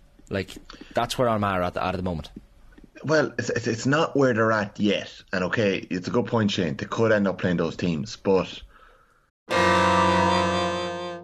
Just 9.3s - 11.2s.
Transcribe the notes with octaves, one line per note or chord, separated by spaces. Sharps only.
F#2 A#2 E3 F3